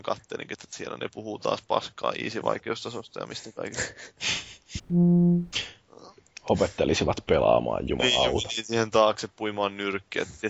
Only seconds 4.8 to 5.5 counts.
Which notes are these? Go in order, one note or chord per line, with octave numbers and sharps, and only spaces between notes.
F3